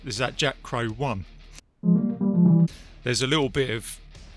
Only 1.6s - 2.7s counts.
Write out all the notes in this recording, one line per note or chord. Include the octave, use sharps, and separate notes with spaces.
F3 G#3
G3 A#3
G3 A#3
F3 G#3
E3 G3